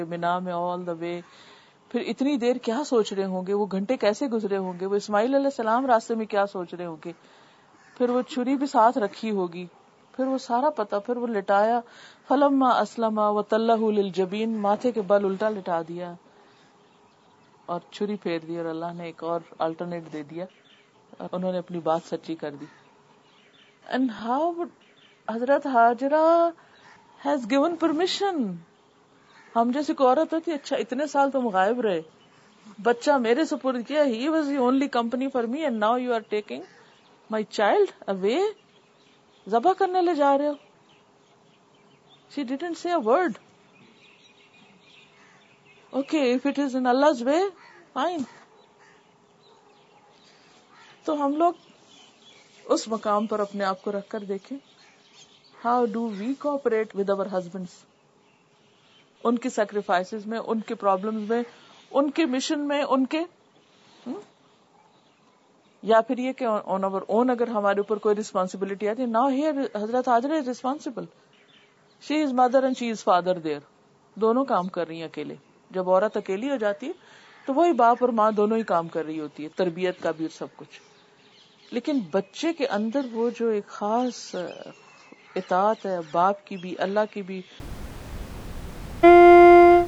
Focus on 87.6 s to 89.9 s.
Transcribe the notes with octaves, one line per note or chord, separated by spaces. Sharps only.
F4